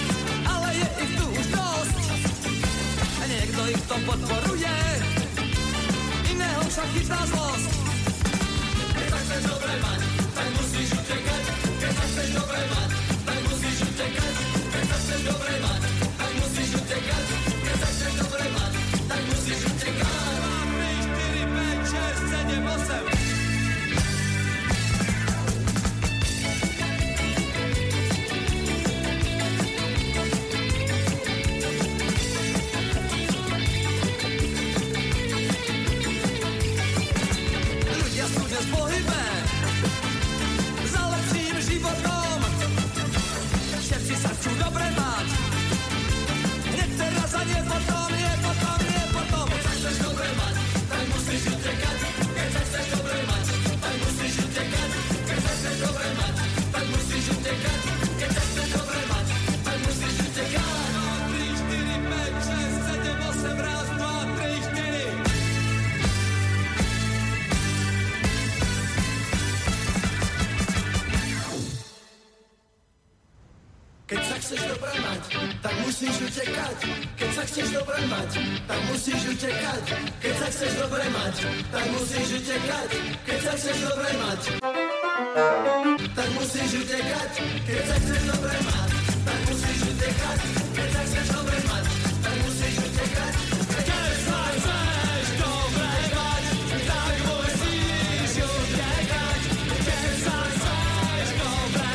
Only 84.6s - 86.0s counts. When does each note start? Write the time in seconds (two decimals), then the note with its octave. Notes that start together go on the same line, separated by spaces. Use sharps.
84.62 C4
84.73 E4
84.88 D5
85.02 F4
85.16 B3
85.34 D#3
85.48 A2
85.63 C#4
85.82 D4